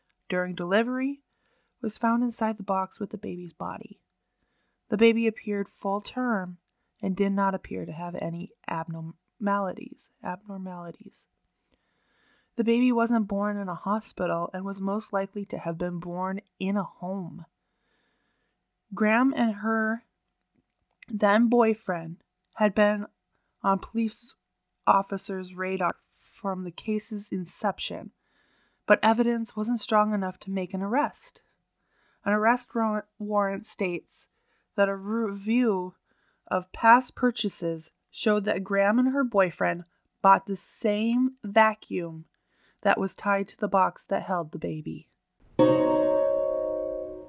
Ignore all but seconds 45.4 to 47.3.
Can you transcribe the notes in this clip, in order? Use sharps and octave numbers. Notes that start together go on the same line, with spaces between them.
D#4 F#4 C5 C#5 A#5